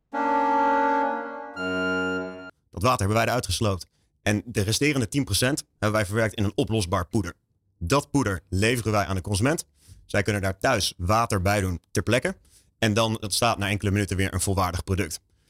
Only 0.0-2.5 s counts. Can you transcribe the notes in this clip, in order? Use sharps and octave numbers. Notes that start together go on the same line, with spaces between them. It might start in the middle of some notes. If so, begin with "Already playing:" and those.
A#3 C#4 D4
F#2 F6